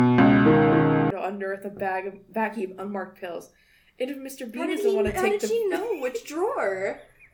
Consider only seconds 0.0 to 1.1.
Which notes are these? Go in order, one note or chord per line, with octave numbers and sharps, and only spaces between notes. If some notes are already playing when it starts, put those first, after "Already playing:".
Already playing: B2
C#2
D#3
D#3